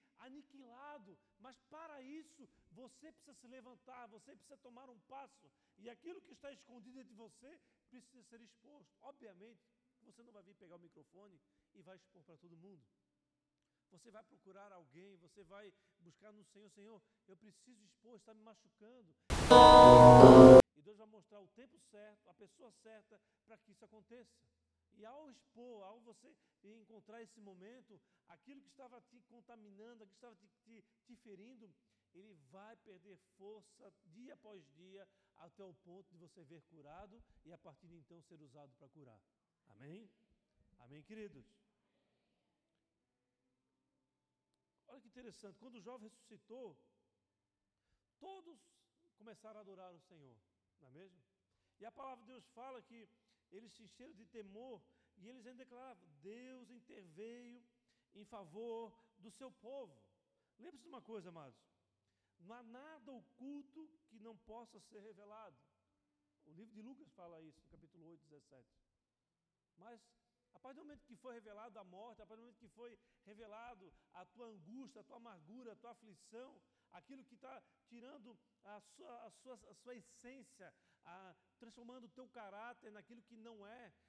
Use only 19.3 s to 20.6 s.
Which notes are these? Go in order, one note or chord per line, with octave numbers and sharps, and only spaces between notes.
D#3 B3
B2
B1 C3